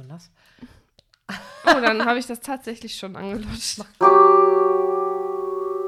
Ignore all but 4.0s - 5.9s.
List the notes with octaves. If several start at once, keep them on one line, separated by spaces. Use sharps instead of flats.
F#3 G4 D6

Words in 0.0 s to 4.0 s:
nass. Oh, dann habe ich das tatsächlich schon angelutscht.